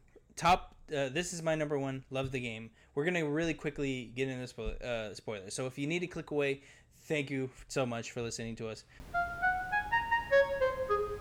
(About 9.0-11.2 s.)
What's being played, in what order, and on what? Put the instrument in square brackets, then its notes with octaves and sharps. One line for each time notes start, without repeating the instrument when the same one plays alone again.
[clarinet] F5
F#5
G#5
A#5
A#5
C#5
C5
G#4